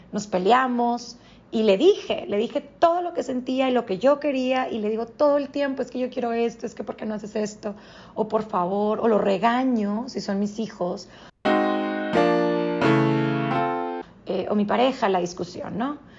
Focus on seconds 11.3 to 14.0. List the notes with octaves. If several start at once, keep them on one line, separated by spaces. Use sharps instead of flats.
G#3 C4 D#4 F#4
F3 A#3 D4
C#3 E3 A3
C4 F4 A4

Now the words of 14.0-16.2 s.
eh, o mi pareja la discusión, ¿no?